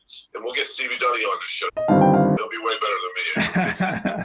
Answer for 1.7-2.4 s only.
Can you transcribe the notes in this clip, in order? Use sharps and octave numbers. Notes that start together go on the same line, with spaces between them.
D#5
G1 G2 D#3 G3 C4 F5
G5
F5